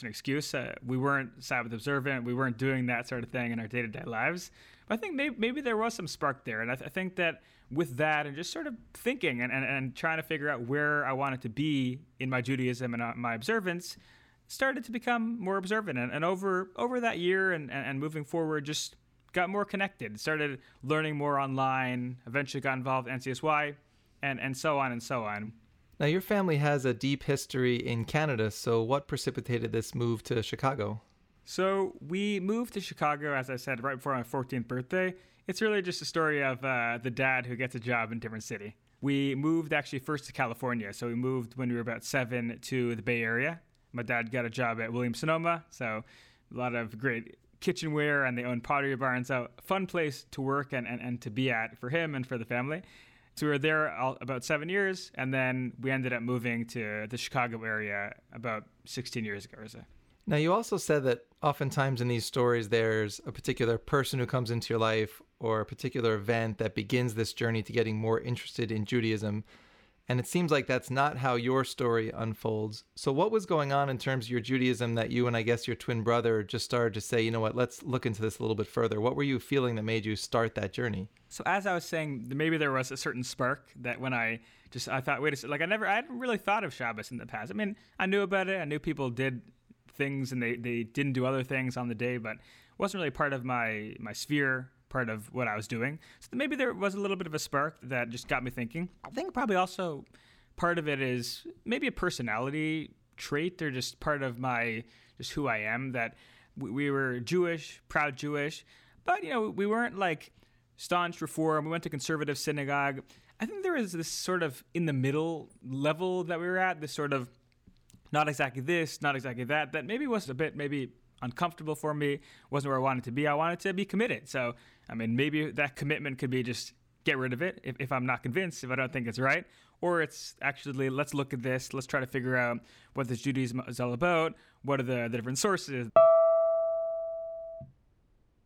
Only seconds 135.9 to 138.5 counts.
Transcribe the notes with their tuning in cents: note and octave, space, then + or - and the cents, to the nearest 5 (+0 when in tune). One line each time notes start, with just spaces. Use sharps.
E5 +0 D6 -15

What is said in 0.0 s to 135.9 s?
an excuse. Uh, we weren't Sabbath observant. We weren't doing that sort of thing in our day to day lives. But I think maybe, maybe there was some spark there. And I, th- I, think that with that and just sort of thinking and, and, and trying to figure out where I wanted to be in my Judaism and uh, my observance, started to become more observant and, and over over that year and, and, moving forward just got more connected started learning more online eventually got involved in ncsy and, and so on and so on now your family has a deep history in canada so what precipitated this move to chicago? So we moved to chicago as i said right before my 14th birthday. It's really just a story of uh, the dad who gets a job in a different city. We moved actually first to california. So we moved when we were about seven to the bay area. My dad got a job at Williams Sonoma, so a lot of great kitchenware, and they own Pottery Barn. So fun place to work and, and, and to be at for him and for the family. So we were there all, about seven years, and then we ended up moving to the Chicago area about 16 years ago or so. Now, you also said that oftentimes in these stories, there's a particular person who comes into your life or a particular event that begins this journey to getting more interested in Judaism. And it seems like that's not how your story unfolds. So, what was going on in terms of your Judaism that you and I guess your twin brother just started to say, you know what, let's look into this a little bit further? What were you feeling that made you start that journey? So, as I was saying, maybe there was a certain spark that when I just, I thought, wait a second, like I never, I hadn't really thought of Shabbos in the past. I mean, I knew about it, I knew people did things and they, they didn't do other things on the day, but it wasn't really part of my, my sphere part of what I was doing. So maybe there was a little bit of a spark that just got me thinking. I think probably also part of it is maybe a personality trait or just part of my just who I am that we, we were Jewish, proud Jewish, but you know we weren't like staunch reform. We went to conservative synagogue. I think there is this sort of in the middle level that we were at. This sort of not exactly this, not exactly that. That maybe was a bit maybe uncomfortable for me. wasn't where I wanted to be. I wanted to be committed. So I mean, maybe that commitment could be just get rid of it if, if I'm not convinced, if I don't think it's right. Or it's actually, let's look at this, let's try to figure out what this Judaism is all about, what are the, the different sources,